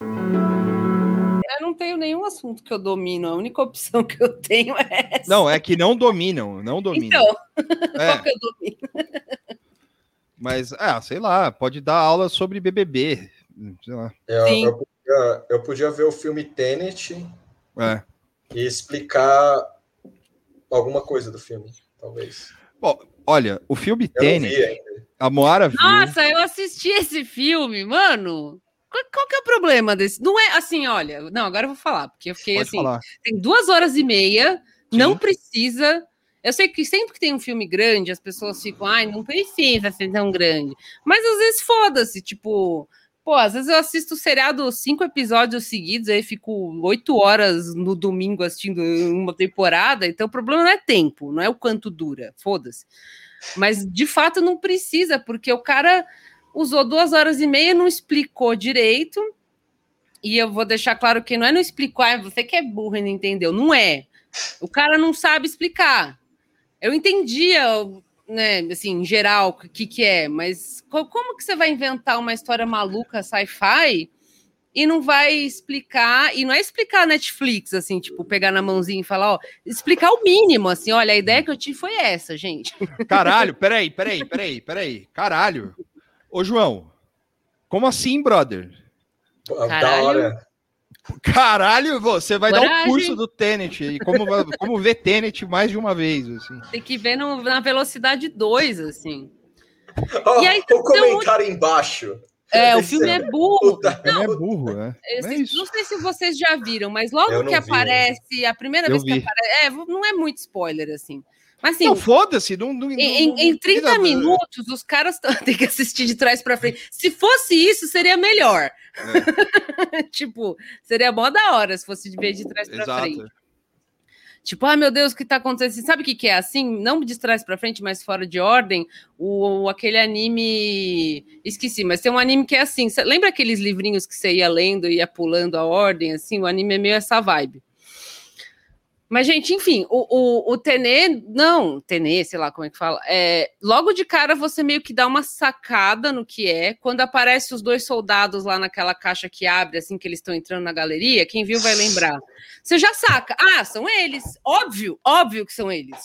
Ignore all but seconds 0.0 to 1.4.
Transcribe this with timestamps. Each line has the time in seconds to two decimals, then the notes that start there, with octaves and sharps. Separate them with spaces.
0.01 A2
0.17 F#3
0.34 A2 E4
0.50 A2
0.67 A2
0.84 F#3
1.01 A2
1.18 F#3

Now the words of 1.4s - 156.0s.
Eu não tenho nenhum assunto que eu domino, a única opção que eu tenho é essa. Não, é que não dominam, não dominam. Então, É, qual que eu domino? mas, ah, sei lá, pode dar aula sobre BBB. Sei lá. Eu, Sim. eu podia, eu podia ver o filme Tenet É. e explicar alguma coisa do filme, talvez. Bom, olha, o filme Eu não Tenet, vi a Moara viu. Nossa, eu assisti esse filme, mano. Qual, que é o problema desse? Não é assim, olha. Não, agora eu vou falar, porque eu fiquei pode assim. falar. Tem duas horas e meia, Sim. não precisa. Eu sei que sempre que tem um filme grande, as pessoas ficam, ai, não precisa ser tão grande. Mas às vezes foda-se, tipo, pô, às vezes eu assisto o seriado cinco episódios seguidos, aí fico oito horas no domingo assistindo uma temporada, então o problema não é tempo, não é o quanto dura, foda-se. Mas de fato não precisa, porque o cara usou duas horas e meia, não explicou direito. E eu vou deixar claro que não é não explicar, ah, você que é burro e não entendeu. Não é. O cara não sabe explicar. Eu entendia, né, assim, em geral, o que, que é, mas co- como que você vai inventar uma história maluca sci-fi e não vai explicar, e não é explicar Netflix, assim, tipo, pegar na mãozinha e falar, ó, explicar o mínimo, assim, olha, a ideia que eu tive foi essa, gente. Caralho, peraí, peraí, peraí, peraí. Caralho. Ô, João, como assim, brother? Pô, Da Caralho. hora. Caralho, você vai dar o Coragem. curso do Tenet e como, como ver Tenet mais de uma vez, assim. Tem que ver no- na velocidade 2, assim. Ó, E aí, o comentário embaixo. É, o filme é burro. Ele é burro, né? Eu É não sei se vocês já viram, mas logo não que vi, aparece, a primeira Eu vez que vi. aparece. É, não é muito spoiler, assim. Mas assim, Não, foda-se. Não, não, em, não- em- não em 30 precisa- minutos, os caras têm que assistir de trás para frente. Se fosse isso, seria melhor. É. tipo, seria mó da hora se fosse de ver de trás para frente. Tipo, ah, meu Deus, o que tá acontecendo? Sabe o que, que é assim? Não de trás para frente, mas fora de ordem. O, aquele anime. Esqueci, mas tem um anime que é assim. Cê, lembra aqueles livrinhos que você ia lendo e ia pulando a ordem? Assim, o anime é meio essa vibe. Mas, gente, enfim, o, o, o Tenê, não, Tenê, sei lá como é que fala. É, logo de cara você meio que dá uma sacada no que é. Quando aparece os dois soldados lá naquela caixa que abre, assim, que eles estão entrando na galeria, quem viu vai lembrar. Você já saca. Ah, são eles. Óbvio, óbvio que são eles.